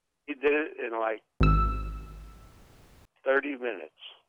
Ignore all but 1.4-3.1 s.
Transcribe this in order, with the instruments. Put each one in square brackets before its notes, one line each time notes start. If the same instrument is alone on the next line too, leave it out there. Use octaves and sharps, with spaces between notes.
[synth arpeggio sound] G#1 E6